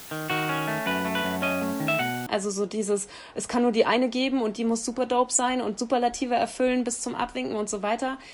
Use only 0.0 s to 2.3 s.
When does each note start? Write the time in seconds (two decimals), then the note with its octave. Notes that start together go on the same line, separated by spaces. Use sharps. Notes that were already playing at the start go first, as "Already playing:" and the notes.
0.11 D#3
0.30 D#3 F#4
0.49 C#4
0.68 A3
0.86 F#2 B4
1.05 A3
1.15 B4
1.24 F#2
1.42 C#4 D#5
1.61 A3
1.80 D#3
1.88 E5
1.99 B2 F#5